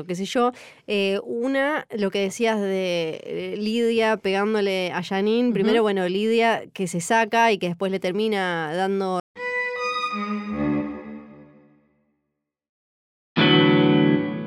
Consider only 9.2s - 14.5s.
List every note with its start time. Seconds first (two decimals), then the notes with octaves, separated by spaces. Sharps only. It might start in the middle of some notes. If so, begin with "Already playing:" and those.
9.37 B4
9.78 D#6
10.13 G#3
10.49 D2
13.37 E2 A2 D3 D#3 F#3 B3